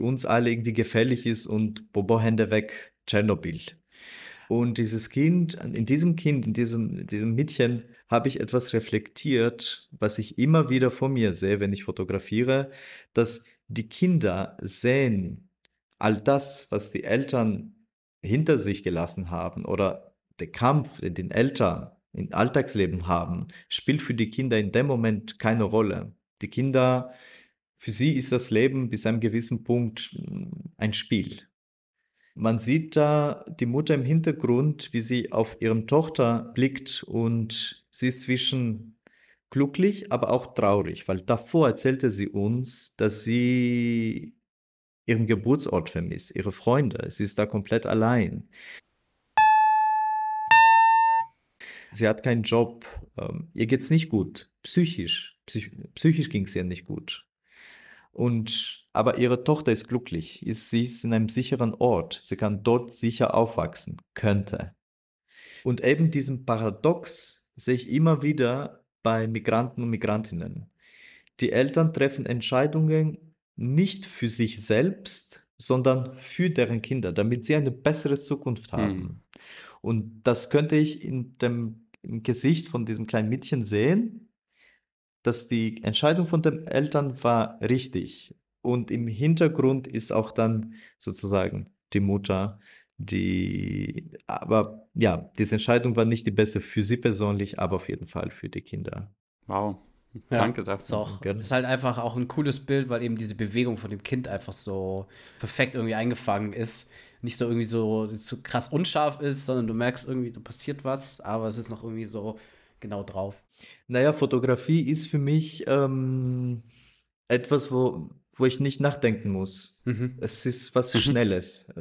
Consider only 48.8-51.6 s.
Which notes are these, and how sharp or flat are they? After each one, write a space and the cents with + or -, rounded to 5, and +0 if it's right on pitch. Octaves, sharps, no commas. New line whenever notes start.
A5 -30
A5 +40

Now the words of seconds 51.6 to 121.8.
Sie hat keinen Job. Ähm, ihr geht's nicht gut. Psychisch. Psych psychisch ging's ihr nicht gut. Und, aber ihre Tochter ist glücklich. Ist, sie ist in einem sicheren Ort. Sie kann dort sicher aufwachsen. Könnte. Und eben diesen Paradox sehe ich immer wieder bei Migranten und Migrantinnen. Die Eltern treffen Entscheidungen nicht für sich selbst, sondern für deren Kinder, damit sie eine bessere Zukunft haben. Hm. Und das könnte ich in dem im Gesicht von diesem kleinen Mädchen sehen, dass die Entscheidung von den Eltern war richtig. Und im Hintergrund ist auch dann sozusagen die Mutter, die, aber ja, diese Entscheidung war nicht die beste für sie persönlich, aber auf jeden Fall für die Kinder. Wow. Ja, Danke Ist, dafür. auch, Gerne. ist halt einfach auch ein cooles Bild, weil eben diese Bewegung von dem Kind einfach so perfekt irgendwie eingefangen ist. Nicht so irgendwie so, so krass unscharf ist, sondern du merkst irgendwie, da passiert was, aber es ist noch irgendwie so genau drauf. Naja, Fotografie ist für mich ähm, etwas, wo, wo ich nicht nachdenken muss. Mhm. Es ist was Schnelles.